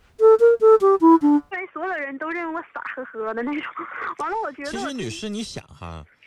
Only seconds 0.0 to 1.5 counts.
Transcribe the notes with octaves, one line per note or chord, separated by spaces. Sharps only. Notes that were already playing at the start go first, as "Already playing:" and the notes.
A4
A#4
A4
G4
E4
D4